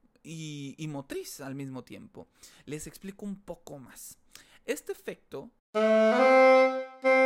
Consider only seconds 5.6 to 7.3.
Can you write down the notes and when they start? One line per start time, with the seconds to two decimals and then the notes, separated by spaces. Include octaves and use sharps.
5.75 A3
6.12 B3
6.19 C4
7.05 C4